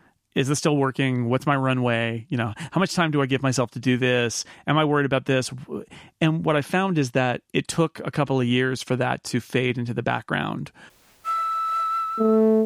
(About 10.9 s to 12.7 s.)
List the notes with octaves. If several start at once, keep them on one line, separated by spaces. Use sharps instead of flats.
E6
A3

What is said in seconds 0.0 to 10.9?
Is this still working? What's my runway? You know, how much time do I give myself to do this? Am I worried about this? And what I found is that it took a couple of years for that to fade into the background,